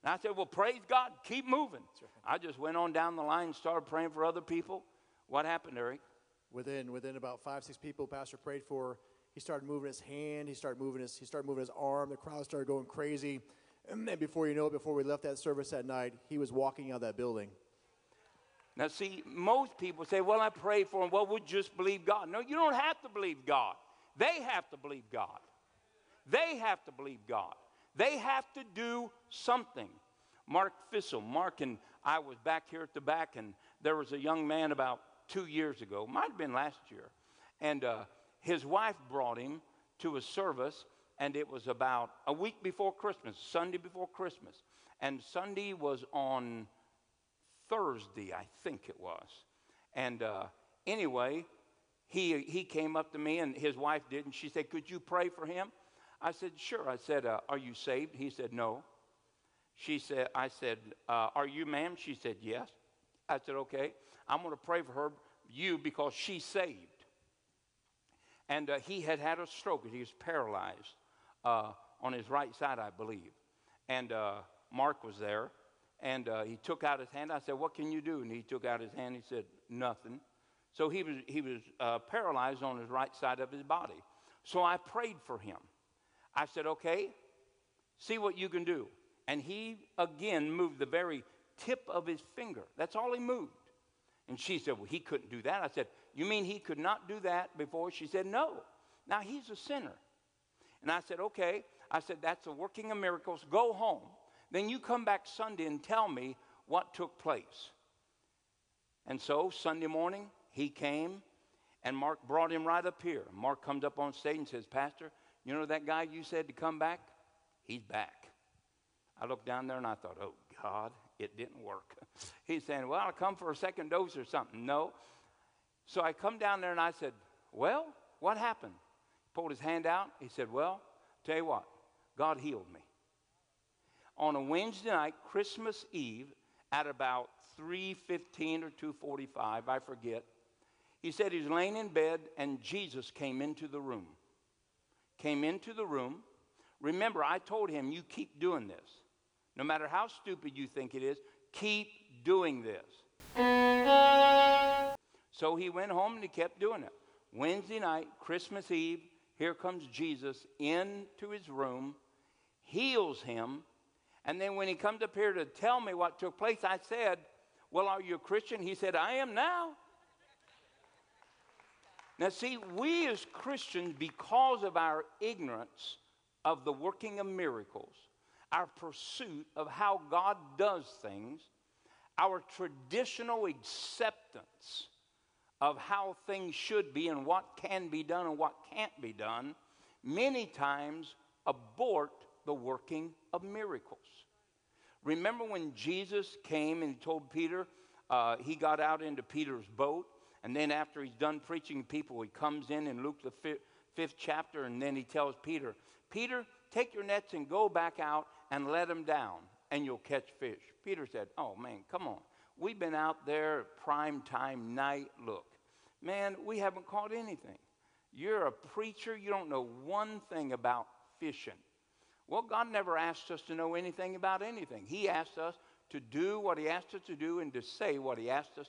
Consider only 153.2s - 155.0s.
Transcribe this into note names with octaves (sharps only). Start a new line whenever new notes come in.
B3
C#4